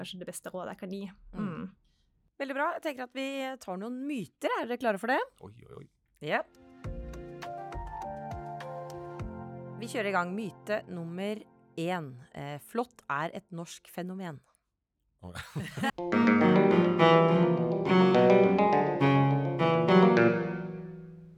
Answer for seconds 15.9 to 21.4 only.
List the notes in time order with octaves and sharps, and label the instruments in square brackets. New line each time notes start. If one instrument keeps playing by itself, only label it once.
[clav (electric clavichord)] F3
[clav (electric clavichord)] G#2 [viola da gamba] A#3
[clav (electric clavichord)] G#2
[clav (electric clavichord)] D#3 [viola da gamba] F#3
[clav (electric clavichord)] G3
[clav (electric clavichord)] G#2 [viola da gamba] F3
[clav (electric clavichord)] G#2
[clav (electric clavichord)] D#3 [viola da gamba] E3
[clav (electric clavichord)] G3
[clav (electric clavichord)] C#2 [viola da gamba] F3
[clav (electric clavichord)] A#3
B2
G3
[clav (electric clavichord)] C#2 [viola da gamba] F#3
[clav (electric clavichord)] A#3
B2
G3
F#2
G#3
D3
F3
[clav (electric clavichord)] F#2 [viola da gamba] C#3
[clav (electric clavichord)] G#3
D3
F3
[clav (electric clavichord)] A#2 [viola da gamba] E3
[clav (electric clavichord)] A#2
[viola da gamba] F#3 [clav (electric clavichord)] G3
[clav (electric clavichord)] A#3
A#2